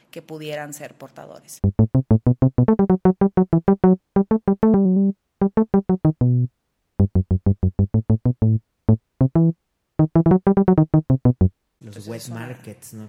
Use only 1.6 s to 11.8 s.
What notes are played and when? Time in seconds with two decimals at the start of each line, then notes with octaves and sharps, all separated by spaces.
1.64 G2
1.79 A2
1.95 C3
2.11 A2
2.27 B2
2.42 C3
2.58 B2
2.68 A3
2.79 G3
2.90 F#3
3.05 F#3
3.21 G3
3.37 F#3
3.53 E3
3.68 G3
3.84 F#3
4.16 G3
4.31 A3
4.48 G3
4.63 A3
4.74 G3
4.85 F#3
4.96 G3
5.42 G3
5.57 A3
5.74 G3
5.89 F#3
6.05 D#3
6.21 B2
7.00 G2
7.15 F#2
7.31 F#2
7.46 G2
7.63 F#2
7.79 G2
7.94 A2
8.10 A2
8.26 B2
8.42 A2
8.89 A2
9.21 C3
9.36 E3
9.99 D#3
10.16 E3
10.26 E3
10.31 F#3
10.47 G3
10.57 G3
10.68 F#3
10.78 D#3
10.94 D#3
11.10 C3
11.25 B2
11.41 F#2